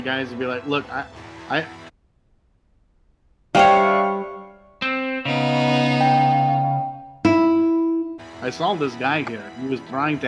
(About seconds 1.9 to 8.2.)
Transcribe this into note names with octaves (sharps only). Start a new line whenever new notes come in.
G3 D4 C5 C#5 E5 F5 G5 C#6
C4
C#3 B3 D#4
G5
E4